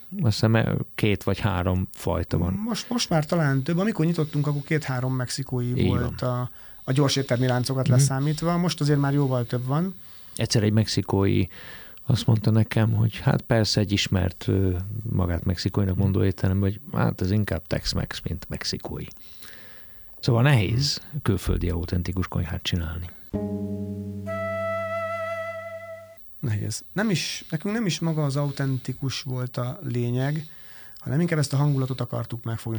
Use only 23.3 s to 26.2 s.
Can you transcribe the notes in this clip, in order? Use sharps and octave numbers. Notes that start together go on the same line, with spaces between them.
G2 G#3
E5